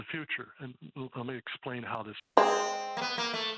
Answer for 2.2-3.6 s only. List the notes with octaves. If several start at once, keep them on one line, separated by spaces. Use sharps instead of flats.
G#3 C4
A#3
B3
A#3
A3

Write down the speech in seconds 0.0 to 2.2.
the future. And let me explain how this